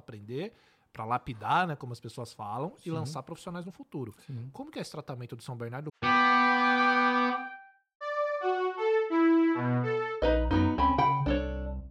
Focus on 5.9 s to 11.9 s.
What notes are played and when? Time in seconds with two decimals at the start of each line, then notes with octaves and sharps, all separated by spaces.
6.03 B3 G5 D6
8.01 D5
8.41 F#4
8.77 A4
9.10 E4
9.54 B2
9.83 A4
10.22 A#1 D#4 B4 D#5
10.51 F#2 F#3 B3 D#4
10.78 C#2 C4 C#4 B5
10.98 C#3 F#5 G5 B5
11.26 C2 D4 A4 C#5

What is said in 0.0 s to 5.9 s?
aprender. Para lapidar, né, como as pessoas falam, e lançar profissionais no futuro. Como que é esse tratamento do São Bernardo